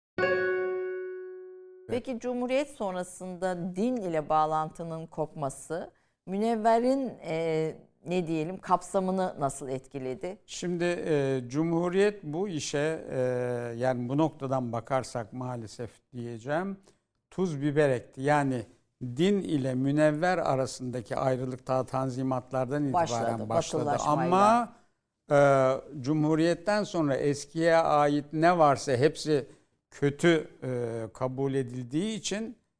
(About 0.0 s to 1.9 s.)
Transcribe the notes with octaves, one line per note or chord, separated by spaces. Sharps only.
F#4 C#5